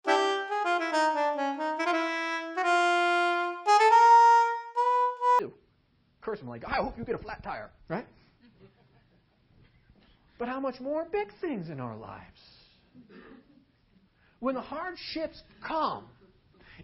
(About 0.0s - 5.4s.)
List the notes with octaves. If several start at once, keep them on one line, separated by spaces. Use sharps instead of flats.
D4 E4 G4
G#4
F4
E4
D#4
D4
C#4
D#4
E4
F4
E4
F#4
F4
G#4
A4
A#4
B4
B4